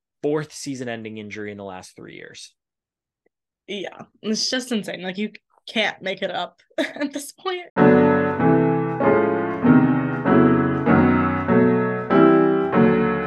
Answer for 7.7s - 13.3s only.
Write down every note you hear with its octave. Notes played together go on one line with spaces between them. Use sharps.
G2 D3 F#3 B3 D4
C3 E3 A3
A2 F3 G#3 C#4
E2 C3 D#3
F2 C#3 F#3 B3 E4
F#2 D#3 F#3 B3
B2 F#3 A3
E3 G3 C4 E4
D#2 D3 F#3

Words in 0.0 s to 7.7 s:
fourth season ending injury in the last three years. Yeah, it's just insane. Like, you can't make it up at this point.